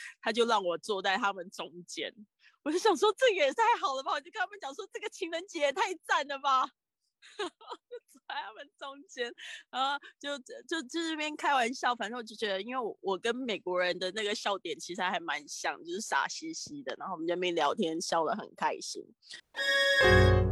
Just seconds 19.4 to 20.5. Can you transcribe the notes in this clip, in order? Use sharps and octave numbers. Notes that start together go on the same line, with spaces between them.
C#5 G#6 A#6
A#1 F#2 F#4 G#4 C5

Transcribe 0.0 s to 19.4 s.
他就让我坐在他们中间。我就想说这也太好了吧！我就跟他们讲说这个情人节也太赞了吧！就坐在他们中间，然后就就就这边开玩笑，反正我就觉得，因为我我跟美国人的那个笑点其实还蛮像，就是傻兮兮的，然后我们这边聊天笑得很开心，